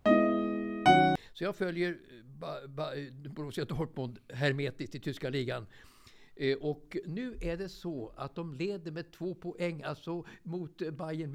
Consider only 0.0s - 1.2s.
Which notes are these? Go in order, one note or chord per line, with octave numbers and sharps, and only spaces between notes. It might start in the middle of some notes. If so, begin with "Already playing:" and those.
G#3 B3 E4 D#5
D#3 F#3 C#4 F#5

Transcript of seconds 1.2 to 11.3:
Så jag följer eh, ba, ba, eh, Borussia Dortmund hermetiskt i tyska ligan. Eh, Och nu är det så att de leder med två poäng alltså mot Bayern